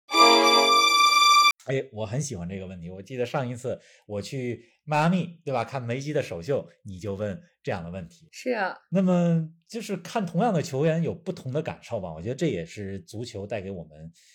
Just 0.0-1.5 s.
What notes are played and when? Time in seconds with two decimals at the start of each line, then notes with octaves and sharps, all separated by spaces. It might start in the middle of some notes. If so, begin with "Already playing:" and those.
0.13 A#3 C#4 E4 G#4 D6
0.44 D6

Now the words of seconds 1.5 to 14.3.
哎，我很喜欢这个问题。我记得上一次我去迈阿密，对吧？看梅西的首秀，你就问这样的问题。是啊，那么就是看同样的球员有不同的感受吧。我觉得这也是足球带给我们